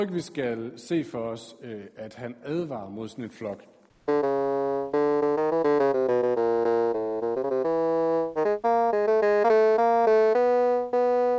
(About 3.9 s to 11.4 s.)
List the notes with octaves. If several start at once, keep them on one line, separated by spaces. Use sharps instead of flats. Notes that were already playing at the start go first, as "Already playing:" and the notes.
D3
C#3
D3
D3
D#3
E3
D3
C#3
C3
B2
B2
A#2
A#2
A2
A#2
C3
C#3
C3
E3
D#3
G#3
A#3
G#3
A3
G#3
A#3
A3
A#3
A3
B3
B3